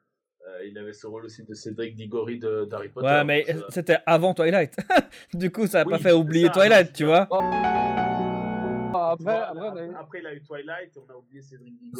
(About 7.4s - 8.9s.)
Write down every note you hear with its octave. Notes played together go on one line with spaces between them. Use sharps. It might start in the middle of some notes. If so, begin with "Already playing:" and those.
Already playing: B1 F#3 C#5 A5
A3 G#5
F#5
B2 G#5
B1 F#5
F#3
A3
B2